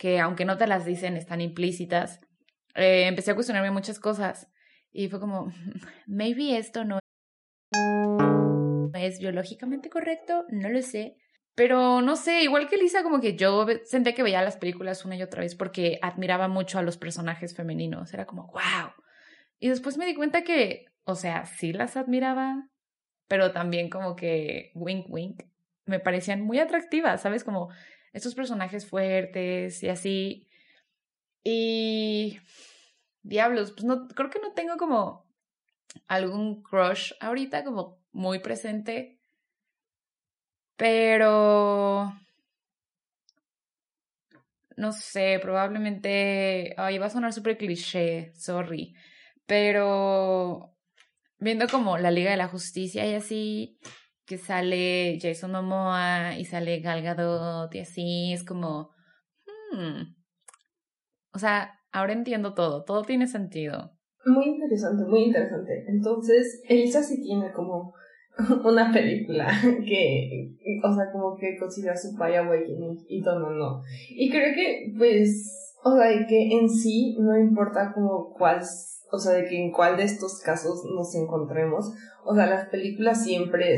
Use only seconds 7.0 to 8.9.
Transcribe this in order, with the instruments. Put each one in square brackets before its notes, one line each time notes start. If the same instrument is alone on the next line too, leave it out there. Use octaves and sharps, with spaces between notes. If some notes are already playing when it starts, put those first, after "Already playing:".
[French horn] G#3 [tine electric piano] G#5
[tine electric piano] D3 B4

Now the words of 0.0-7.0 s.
Que aunque no te las dicen, están implícitas eh, empecé a cuestionarme muchas cosas y fue como, maybe esto no